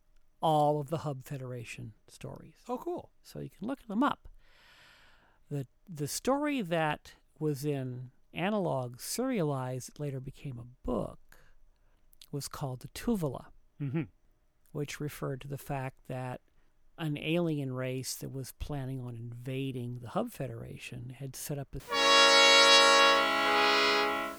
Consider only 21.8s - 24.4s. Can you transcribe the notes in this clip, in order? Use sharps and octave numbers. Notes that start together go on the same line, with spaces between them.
G#3 C#4 E4 A#4 C#5
G#4 B4